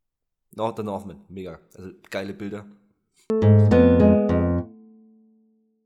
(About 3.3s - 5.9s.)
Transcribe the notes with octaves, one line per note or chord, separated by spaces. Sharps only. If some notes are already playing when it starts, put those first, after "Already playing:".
Already playing: A3
G#2
F2 B3
G#3
F2